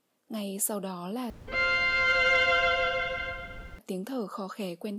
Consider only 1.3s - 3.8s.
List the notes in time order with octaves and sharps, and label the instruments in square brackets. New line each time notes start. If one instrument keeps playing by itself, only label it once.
[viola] C5 F5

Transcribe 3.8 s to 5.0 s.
tiếng thở khó khè quen